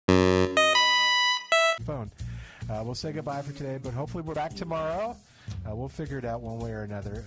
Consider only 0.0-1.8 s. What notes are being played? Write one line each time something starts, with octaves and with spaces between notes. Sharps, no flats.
F#2
D#5
B5
E5